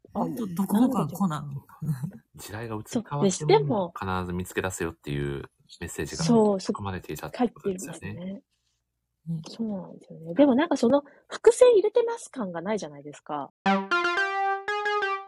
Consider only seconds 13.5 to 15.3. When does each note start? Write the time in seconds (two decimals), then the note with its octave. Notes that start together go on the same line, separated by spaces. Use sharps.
13.66 G3
13.91 F4
14.04 F4
14.17 G4
14.68 G#4
14.85 G#4
15.02 G4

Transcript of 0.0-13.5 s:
あ本当どこどこがコナン。時代が移り変わってもも必ず見つけ出せよっていうメッセージがそうそ含まれていたってことですよね。そうなんですよね。でもなんかその伏線入れてます感がないじゃないですか。